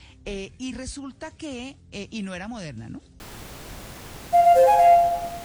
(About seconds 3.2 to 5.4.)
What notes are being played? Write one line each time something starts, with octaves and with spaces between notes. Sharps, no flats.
F5
F5
C5
G#5
F5